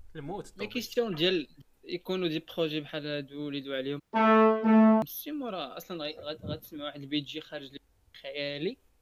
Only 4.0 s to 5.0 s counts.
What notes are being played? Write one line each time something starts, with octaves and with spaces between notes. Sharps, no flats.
A3
A3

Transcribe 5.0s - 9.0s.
السيم وراه أصلا غتسمع واحد البيجي خارج خيالي.